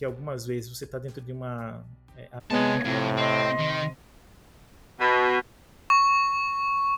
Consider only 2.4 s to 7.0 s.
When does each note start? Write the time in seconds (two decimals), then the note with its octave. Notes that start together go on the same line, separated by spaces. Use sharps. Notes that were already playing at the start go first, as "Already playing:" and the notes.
2.50 C3 G#3 B3 C#5 A5
2.85 F2 A2 C3
3.17 C4 D#5 C6
3.59 D#3
4.99 B2
5.90 C#6